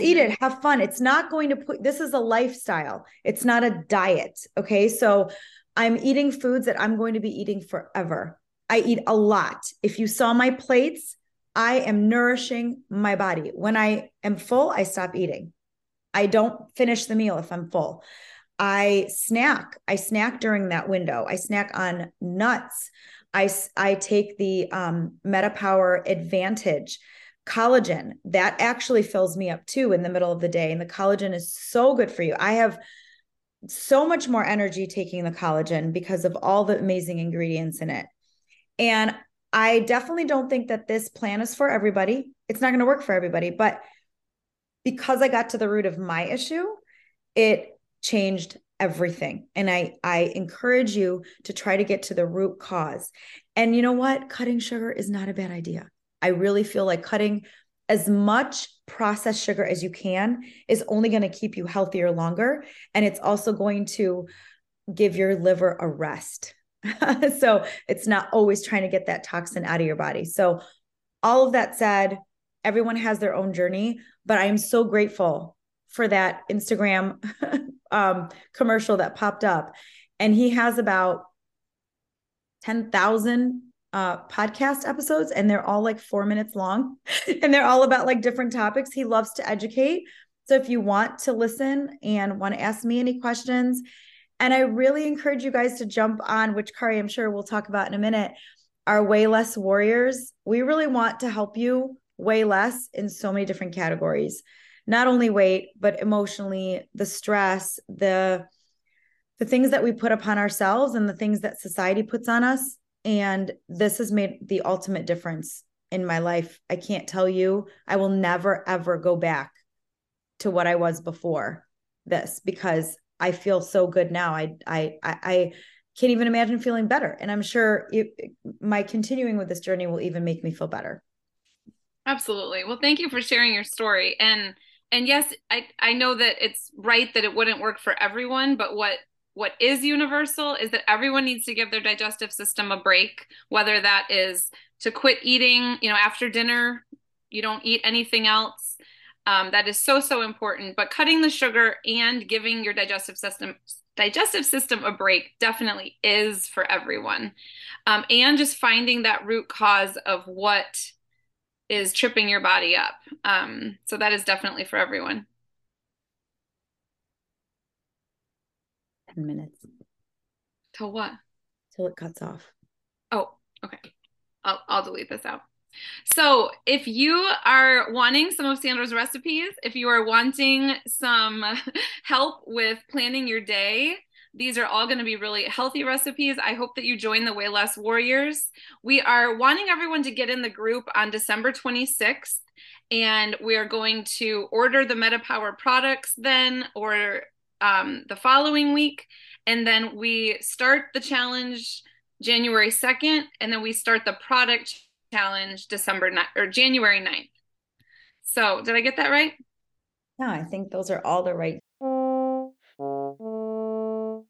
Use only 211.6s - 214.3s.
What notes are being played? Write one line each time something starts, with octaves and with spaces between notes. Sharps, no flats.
C4
C#3
A3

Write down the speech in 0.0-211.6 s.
eat it, mm-hmm. have fun. It's not going to put this is a lifestyle, it's not a diet. Okay. So I'm eating foods that I'm going to be eating forever. I eat a lot. If you saw my plates, I am nourishing my body. When I am full, I stop eating. I don't finish the meal if I'm full. I snack. I snack during that window. I snack on nuts. I, I take the um, MetaPower Advantage collagen. That actually fills me up too in the middle of the day. And the collagen is so good for you. I have so much more energy taking the collagen because of all the amazing ingredients in it. And I definitely don't think that this plan is for everybody. It's not going to work for everybody, but because I got to the root of my issue, it changed everything. And i i encourage you to try to get to the root cause. And you know what? Cutting sugar is not a bad idea. I really feel like cutting as much processed sugar as you can is only going to keep you healthier longer. And it's also going to give your liver a rest. So it's not always trying to get that toxin out of your body. So all of that said everyone has their own journey but i am so grateful for that instagram um, commercial that popped up, and he has about ten thousand uh, podcast episodes, and they're all like four minutes long, and they're all about like different topics. He loves to educate. So if you want to listen and want to ask me any questions, and I really encourage you guys to jump on, which Kari, I'm sure we'll talk about in a minute, our Weigh Less Warriors. We really want to help you weigh less in so many different categories not only weight but emotionally the stress the the things that we put upon ourselves and the things that society puts on us. And this has made the ultimate difference in my life. I can't tell you i will never ever go back to what i was before this because i feel so good now. I i i, can't even imagine feeling better. And i'm sure it, my continuing with this journey will even make me feel better. Absolutely. Well thank you for sharing your story. And and yes i i know that it's right that it wouldn't work for everyone but what what is universal is that everyone needs to give their digestive system a break whether that is to quit eating you know after dinner you don't eat anything else. Um, that is so so important. But cutting the sugar and giving your digestive system digestive system a break definitely is for everyone. Um, and just finding that root cause of what is tripping your body up. Um, so that is definitely for everyone. 10 minutes. Till what? Till it cuts off. Oh, okay. I'll, I'll delete this out. So, if you are wanting some of Sandra's recipes, if you are wanting some help with planning your day, these are all going to be really healthy recipes. I hope that you join the Weigh Less Warriors. We are wanting everyone to get in the group on December 26th, and we are going to order the MetaPower products then or um, the following week. And then we start the challenge January 2nd, and then we start the product challenge December 9th or January 9th. So, did I get that right? Yeah, I think those are all the right